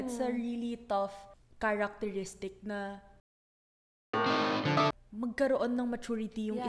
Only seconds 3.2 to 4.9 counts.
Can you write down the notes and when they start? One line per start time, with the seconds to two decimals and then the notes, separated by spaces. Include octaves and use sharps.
4.13 A2 A#3
4.26 C4 D#4
4.65 D3 F3
4.77 D4 A4 E5 D6 D#6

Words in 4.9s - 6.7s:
magkaroon ng maturity yung Yeah.